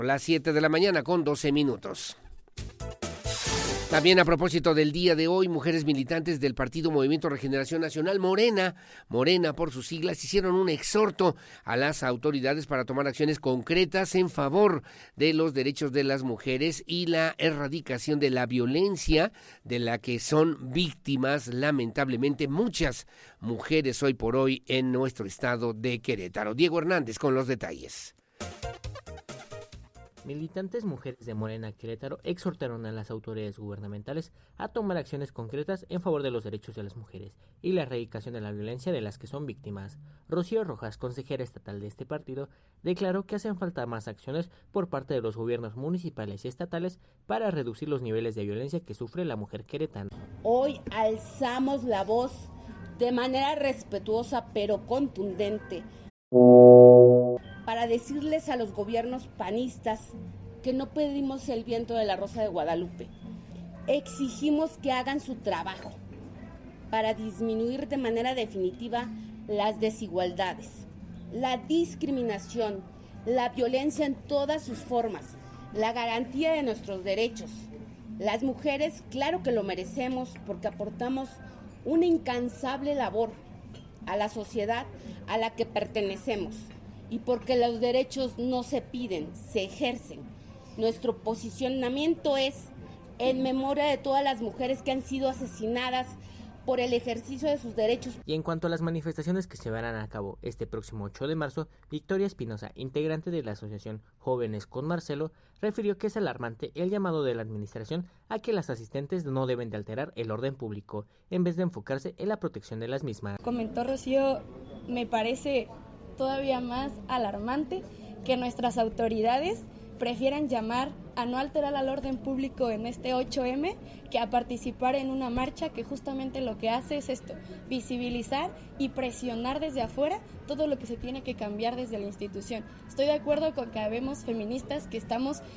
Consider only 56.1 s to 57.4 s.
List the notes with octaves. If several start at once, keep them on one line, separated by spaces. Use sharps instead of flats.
B2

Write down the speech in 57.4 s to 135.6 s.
para decirles a los gobiernos panistas que no pedimos el viento de la Rosa de Guadalupe. Exigimos que hagan su trabajo para disminuir de manera definitiva las desigualdades, la discriminación, la violencia en todas sus formas, la garantía de nuestros derechos. Las mujeres, claro que lo merecemos porque aportamos una incansable labor a la sociedad a la que pertenecemos y porque los derechos no se piden, se ejercen. Nuestro posicionamiento es en memoria de todas las mujeres que han sido asesinadas por el ejercicio de sus derechos. Y en cuanto a las manifestaciones que se llevarán a cabo este próximo 8 de marzo, Victoria Espinosa, integrante de la asociación Jóvenes con Marcelo, refirió que es alarmante el llamado de la administración a que las asistentes no deben de alterar el orden público, en vez de enfocarse en la protección de las mismas. Comentó Rocío, me parece todavía más alarmante que nuestras autoridades prefieran llamar a no alterar el orden público en este 8M que a participar en una marcha que justamente lo que hace es esto, visibilizar y presionar desde afuera todo lo que se tiene que cambiar desde la institución. Estoy de acuerdo con que habemos feministas que estamos